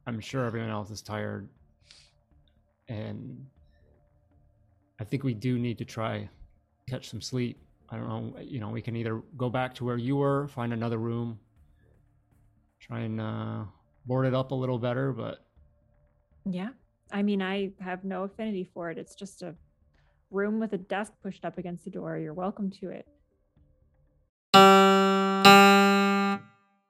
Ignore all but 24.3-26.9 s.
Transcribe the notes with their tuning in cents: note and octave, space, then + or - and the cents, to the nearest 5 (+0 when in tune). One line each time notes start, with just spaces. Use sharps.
G3 -20
G3 +20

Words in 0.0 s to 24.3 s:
I'm sure everyone else is tired, and I think we do need to try catch some sleep. I don't know. You know, we can either go back to where you were, find another room, try and uh, board it up a little better, but Yeah. I mean, I have no affinity for it. It's just a room with a desk pushed up against the door. You're welcome to it.